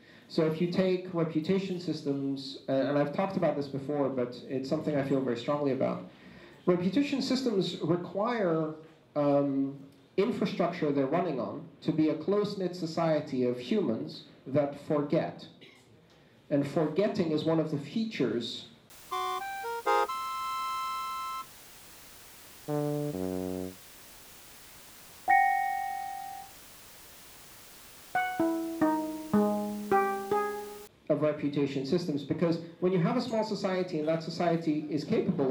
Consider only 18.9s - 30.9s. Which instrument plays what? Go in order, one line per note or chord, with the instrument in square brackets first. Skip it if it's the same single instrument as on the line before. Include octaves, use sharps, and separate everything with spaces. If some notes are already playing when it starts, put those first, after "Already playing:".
[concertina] F#4 C6 D6
G5
A#4
F4 G#4 A#4 C5 F5
C6 E6
[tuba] D3
F#2
[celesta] F#5 G5 A#6 C#7
[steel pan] F#5
E4
D#4
G#3
G4
G#4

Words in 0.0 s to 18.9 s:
So if you take reputation systems, uh, and I've talked about this before, but it's something I feel very strongly about. Reputation systems require um, infrastructure they're running on to be a close-knit society of humans that forget. And forgetting is one of the features